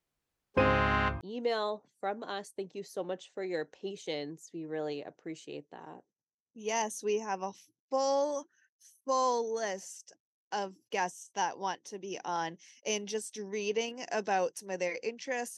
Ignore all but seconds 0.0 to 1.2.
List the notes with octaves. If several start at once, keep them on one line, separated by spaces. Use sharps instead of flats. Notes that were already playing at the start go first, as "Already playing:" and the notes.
G#1 C#2 G#3 C4 C5 D#7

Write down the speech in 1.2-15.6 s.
email from us. Thank you so much for your patience. We really appreciate that. Yes, we have a full, full list of guests that want to be on. And just reading about some of their interests